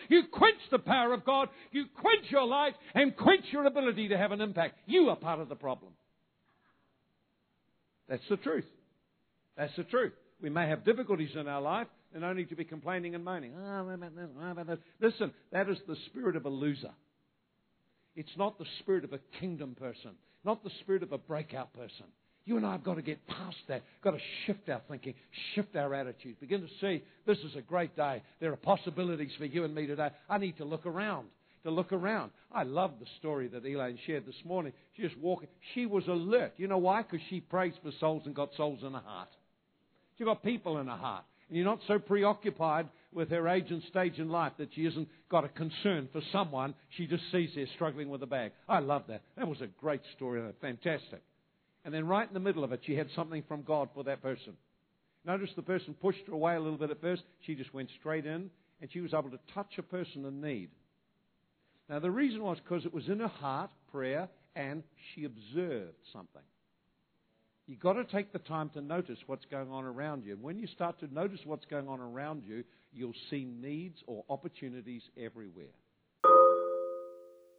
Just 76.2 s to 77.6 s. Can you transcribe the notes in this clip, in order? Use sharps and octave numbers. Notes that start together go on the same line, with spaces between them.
F4 A4 C5 D#6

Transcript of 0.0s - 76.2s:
You quench the power of God. You quench your life and quench your ability to have an impact. You are part of the problem. That's the truth. That's the truth. We may have difficulties in our life and only to be complaining and moaning. Oh, about this, oh, about. Listen, that is the spirit of a loser. It's not the spirit of a kingdom person, not the spirit of a breakout person. You and I have got to get past that. Got to shift our thinking, shift our attitudes. Begin to see this is a great day. There are possibilities for you and me today. I need to look around. To look around. I love the story that Elaine shared this morning. She just walking. She was alert. You know why? Because she prays for souls and got souls in her heart. She got people in her heart. And you're not so preoccupied with her age and stage in life that she hasn't got a concern for someone. She just sees her struggling with a bag. I love that. That was a great story. Fantastic. And then right in the middle of it, she had something from God for that person. Notice the person pushed her away a little bit at first. She just went straight in, and she was able to touch a person in need. Now, the reason was because it was in her heart, prayer, and she observed something. You've got to take the time to notice what's going on around you. And when you start to notice what's going on around you, you'll see needs or opportunities everywhere.